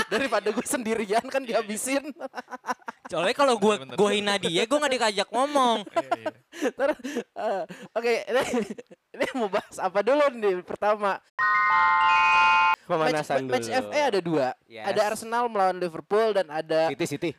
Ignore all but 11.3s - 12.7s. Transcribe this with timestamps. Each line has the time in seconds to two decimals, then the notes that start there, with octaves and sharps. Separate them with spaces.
11.39 C6 D#6 F#6 A#6
11.54 C7
11.70 A5 C6 F6
12.01 A5 C6 F6 F7
12.09 D#7
12.16 C#7
12.23 D#7
12.32 A5 C6 F6 F7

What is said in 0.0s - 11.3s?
Daripada gue sendirian kan dihabisin. soalnya kalau gua bentar. gua hina dia gua nggak dikajak ngomong Iya, iya. Eh, Oke, ini, ini mau bahas apa dulu nih pertama?